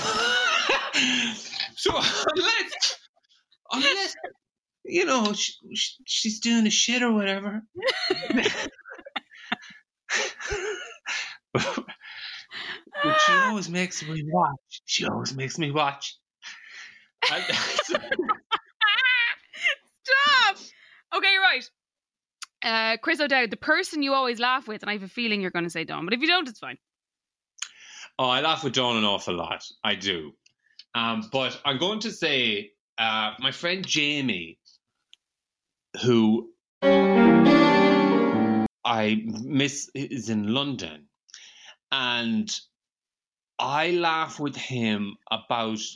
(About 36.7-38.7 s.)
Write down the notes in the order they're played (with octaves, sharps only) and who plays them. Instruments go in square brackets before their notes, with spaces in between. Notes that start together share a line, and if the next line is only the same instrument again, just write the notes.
[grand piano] G3 [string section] C#4
[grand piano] G3
[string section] A#3
[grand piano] E3
[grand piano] C#4 [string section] D4
[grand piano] G3
C#4
A#3
A2